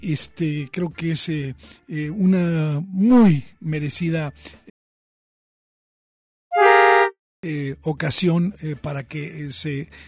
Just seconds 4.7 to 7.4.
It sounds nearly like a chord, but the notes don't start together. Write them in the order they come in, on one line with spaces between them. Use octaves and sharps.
F5 G#4 G4 A#4